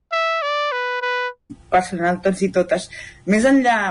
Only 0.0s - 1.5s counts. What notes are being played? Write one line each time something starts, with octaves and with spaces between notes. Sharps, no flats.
E5
D5
B4
B4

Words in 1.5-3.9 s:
personal tots i totes més enllà